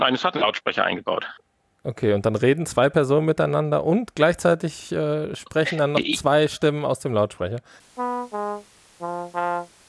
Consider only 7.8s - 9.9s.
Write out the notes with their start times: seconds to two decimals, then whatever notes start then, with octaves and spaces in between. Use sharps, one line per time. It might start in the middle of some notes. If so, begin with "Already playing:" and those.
7.98 B3
8.33 G#3
9.01 F3
9.35 F3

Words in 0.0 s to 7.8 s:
Nein, es hat einen Lautsprecher eingebaut. Okay, und dann reden zwei Personen miteinander und gleichzeitig äh, sprechen dann noch zwei Stimmen aus dem Lautsprecher.